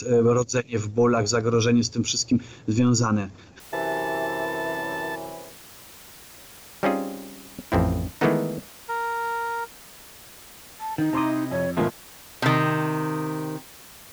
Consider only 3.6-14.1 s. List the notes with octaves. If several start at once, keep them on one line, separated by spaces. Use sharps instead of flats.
F#2 C3 E3 A5
G3 C4 C#4 D#4 F4 G#4
A1 F2 C4 E4
D#3 E3 G#3 A3 B3 D#4
A#4
A5
D#3 D#4
C3 E4 D#5 A#5 C6 D6
F2 C#5
G1 A#2 F3 G#3 A3 F4 A#4
C3 D#3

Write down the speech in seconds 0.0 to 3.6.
e, e, rodzenie w bólach, zagrożenie z tym wszystkim związane.